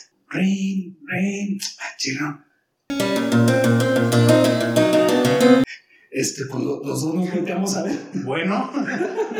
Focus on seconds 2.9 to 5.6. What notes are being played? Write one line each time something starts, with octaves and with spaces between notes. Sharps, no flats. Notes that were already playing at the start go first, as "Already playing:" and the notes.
Already playing: C#4
G3
A#2
A#2
C4
A#2
C4
A#2
A#2 D4
C4 D#4
A#2 E4
A#2
F#3 D#4
C#3 D#4
B3 D4
C#3 C#4
B3 C4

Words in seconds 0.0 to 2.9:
Rain, rain, ah, chido.